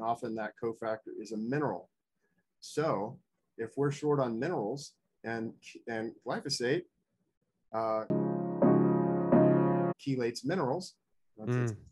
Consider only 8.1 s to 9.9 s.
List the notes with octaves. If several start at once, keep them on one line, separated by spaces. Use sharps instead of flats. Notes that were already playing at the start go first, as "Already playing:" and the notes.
Already playing: C#3 F3 G#3 D#4 F#4
C#3 F3 G#3 D#4 F#4
C#3 F3 G#3 D#4 F#4